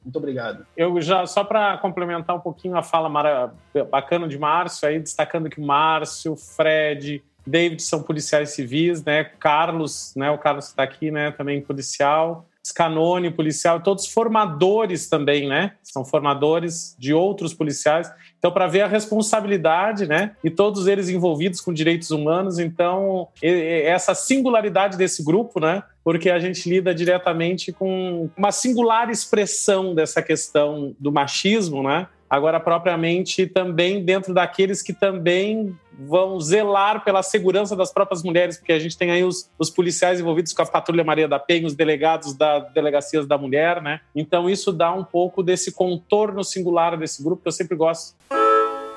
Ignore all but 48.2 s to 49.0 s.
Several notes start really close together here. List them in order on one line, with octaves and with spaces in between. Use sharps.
C#4 E4 A4